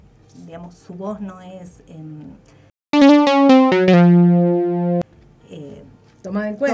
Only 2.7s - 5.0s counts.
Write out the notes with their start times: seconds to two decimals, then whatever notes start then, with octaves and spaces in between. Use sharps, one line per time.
2.93 D4
3.01 C#4
3.09 D4
3.27 C#4
3.49 C4
3.72 F#3
3.88 F#3
3.93 F3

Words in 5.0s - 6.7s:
eh, tomada en cuenta.